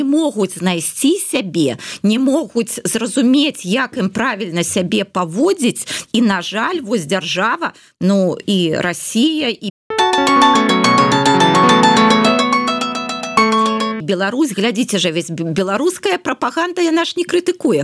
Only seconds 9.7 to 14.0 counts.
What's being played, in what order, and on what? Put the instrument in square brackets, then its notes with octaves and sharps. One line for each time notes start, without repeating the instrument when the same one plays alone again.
[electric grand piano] A4
[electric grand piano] F#4 [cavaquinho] A5
[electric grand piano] C#4 [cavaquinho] A5
[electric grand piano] C#4 [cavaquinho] C#6
[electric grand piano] B3
[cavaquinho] A5
[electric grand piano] A3 [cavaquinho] C#5
[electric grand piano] F#3 [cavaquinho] C#5
[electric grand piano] B2 [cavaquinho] C#6
[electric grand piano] C#3 [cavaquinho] C#5
[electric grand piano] C#3 [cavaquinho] A5
[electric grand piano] C#3 [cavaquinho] A5
[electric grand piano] F#3
[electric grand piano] E3 [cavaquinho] A5
[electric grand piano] F#3 [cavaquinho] C#6
[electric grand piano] B3
[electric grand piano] A3 [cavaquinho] A5
[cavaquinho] A5
[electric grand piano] A3 [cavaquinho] C#5
[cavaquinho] C#5
[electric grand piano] B3 [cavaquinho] E5
[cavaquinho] C#5
C#6
E5
E5
E5
E5
E5
[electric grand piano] A3 [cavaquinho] C#6
[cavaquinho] C#6
C#5
C#5